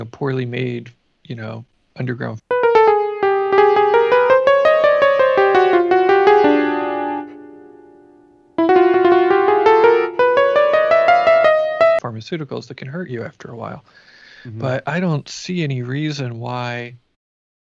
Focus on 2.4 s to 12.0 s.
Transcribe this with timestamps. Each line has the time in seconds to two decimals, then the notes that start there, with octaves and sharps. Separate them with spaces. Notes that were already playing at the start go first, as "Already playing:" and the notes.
2.51 B4
2.63 A#4
2.75 A4
2.87 G#4
3.23 G4
3.52 G4
3.58 G#4
3.76 G#4
3.94 A#4
4.12 B4
4.30 C5
4.47 C#5
4.65 D#5
4.84 D5
5.02 C#5
5.19 C5
5.37 G4
5.55 F#4
5.73 F4
5.91 F#4
6.09 G4
6.27 G#4
6.44 D4
8.58 E4
8.69 F#4
8.76 F4
8.94 F#4
9.05 F4
9.12 F#4
9.30 G4
9.48 G#4
9.66 A4
9.84 A#4
10.19 B4
10.37 C#5
10.56 D5
10.73 D#5
10.91 E5
11.08 F5
11.27 E5
11.44 D#5
11.81 E5